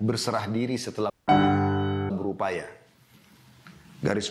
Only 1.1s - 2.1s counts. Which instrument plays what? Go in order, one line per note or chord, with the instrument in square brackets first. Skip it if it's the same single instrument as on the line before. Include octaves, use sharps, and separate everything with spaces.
[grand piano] G2 D3 G3 F#5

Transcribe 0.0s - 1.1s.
berserah diri setelah